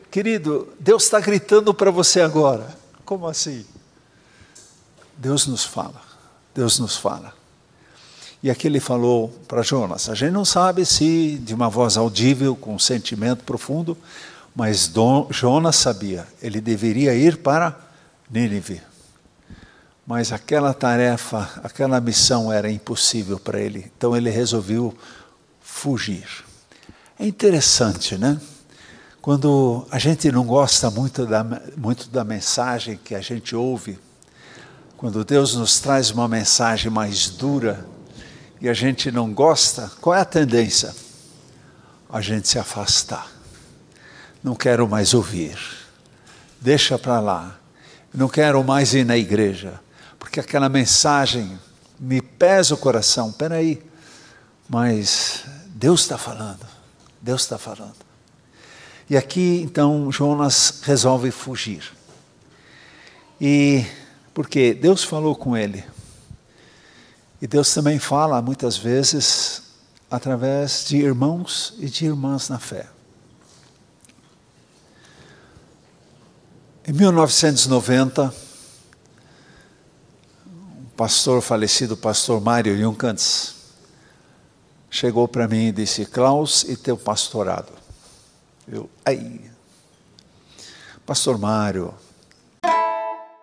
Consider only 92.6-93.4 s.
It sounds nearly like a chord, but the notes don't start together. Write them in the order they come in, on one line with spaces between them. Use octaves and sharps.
F4 E4 A4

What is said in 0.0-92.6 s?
querido, Deus está gritando para você agora. Como assim? Deus nos fala, Deus nos fala. E aqui ele falou para Jonas: a gente não sabe se de uma voz audível, com um sentimento profundo, mas Dom, Jonas sabia, ele deveria ir para Nínive. Mas aquela tarefa, aquela missão era impossível para ele. Então ele resolveu fugir. É interessante, né? Quando a gente não gosta muito da, muito da mensagem que a gente ouve, quando Deus nos traz uma mensagem mais dura e a gente não gosta, qual é a tendência? A gente se afastar. Não quero mais ouvir. Deixa para lá. Não quero mais ir na igreja porque aquela mensagem me pesa o coração. Peraí, mas Deus está falando, Deus está falando. E aqui então Jonas resolve fugir. E porque Deus falou com ele. E Deus também fala muitas vezes através de irmãos e de irmãs na fé. Em 1990, pastor falecido, pastor Mário Junkans, chegou para mim e disse: Klaus e teu pastorado. Eu, aí. Pastor Mário,